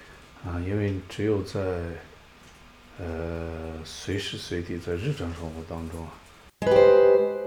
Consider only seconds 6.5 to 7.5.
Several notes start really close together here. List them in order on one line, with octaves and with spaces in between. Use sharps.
G#3 B4 G4 C5